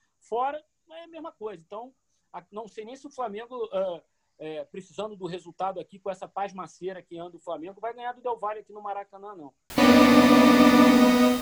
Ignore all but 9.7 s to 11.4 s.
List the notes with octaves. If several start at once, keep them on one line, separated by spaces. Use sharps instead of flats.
A#3 B3 C#4 D4 D#5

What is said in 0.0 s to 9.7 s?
Fora é a mesma coisa. Então, não sei nem se o Flamengo uh, é, precisando do resultado aqui com essa pasmaceira que anda o Flamengo, vai ganhar do Del Valle aqui no Maracanã, não.